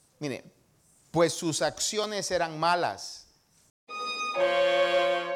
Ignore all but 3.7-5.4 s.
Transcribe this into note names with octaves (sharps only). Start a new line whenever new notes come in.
D#6
F3 F4 C#5